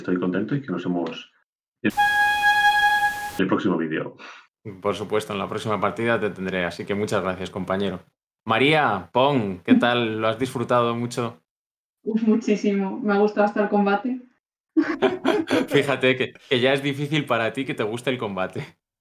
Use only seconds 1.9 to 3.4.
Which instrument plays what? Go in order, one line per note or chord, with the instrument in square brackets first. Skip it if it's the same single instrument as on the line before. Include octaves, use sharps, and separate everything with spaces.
[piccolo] G#5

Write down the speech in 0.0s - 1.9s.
estoy contento y que nos vemos en